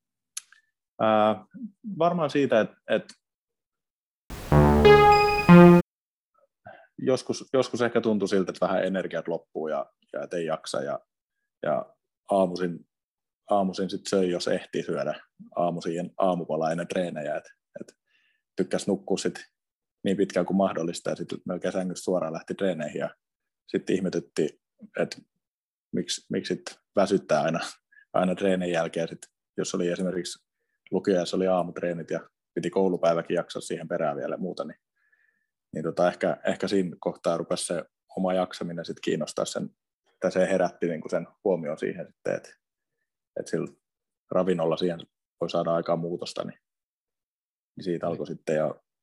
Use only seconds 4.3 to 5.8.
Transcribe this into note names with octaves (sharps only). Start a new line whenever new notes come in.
D2
G#4
D#7
F3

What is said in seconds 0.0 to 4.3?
Ää, varmaan siitä, että, että